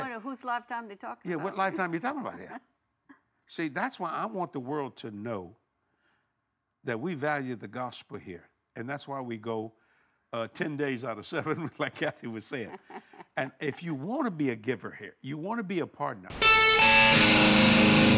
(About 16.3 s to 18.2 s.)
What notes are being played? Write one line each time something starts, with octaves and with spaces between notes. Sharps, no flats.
A4
C#5 A5
D#2 G#2